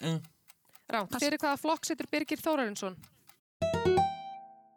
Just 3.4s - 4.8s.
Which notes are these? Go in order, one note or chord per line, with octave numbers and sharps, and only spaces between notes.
E5
A#4
F#4
G5